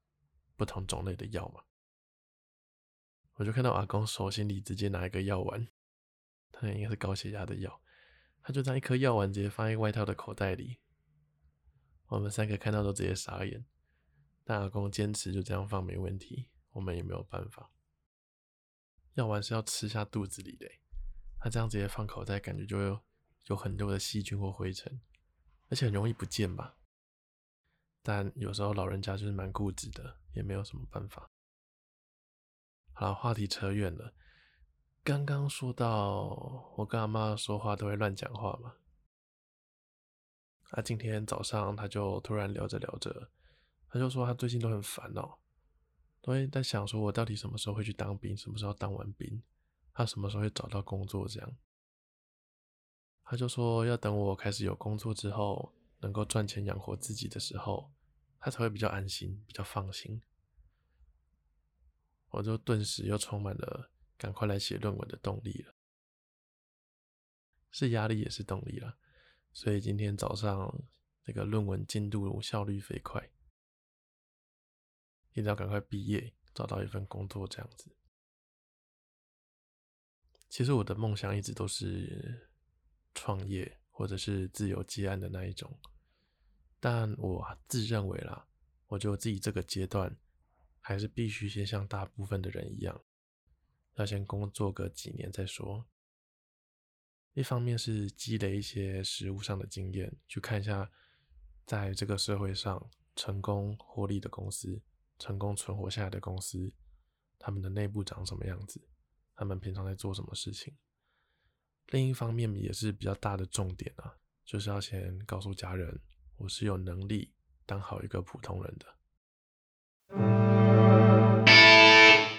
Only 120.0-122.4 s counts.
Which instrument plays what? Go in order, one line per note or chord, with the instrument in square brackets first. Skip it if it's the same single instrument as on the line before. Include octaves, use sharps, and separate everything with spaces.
[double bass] A2 G3
[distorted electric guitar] E4 A4